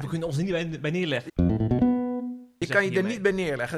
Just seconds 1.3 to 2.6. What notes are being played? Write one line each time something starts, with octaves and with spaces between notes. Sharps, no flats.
F2
A2
A2
B2
B3